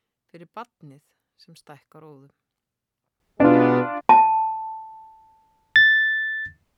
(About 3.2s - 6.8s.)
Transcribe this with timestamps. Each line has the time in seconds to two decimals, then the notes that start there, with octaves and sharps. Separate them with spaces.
3.40 B2 G#3 B3 D4 F4
4.09 A5
5.76 A6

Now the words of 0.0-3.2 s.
fyrir badnið sem stækkar óðum.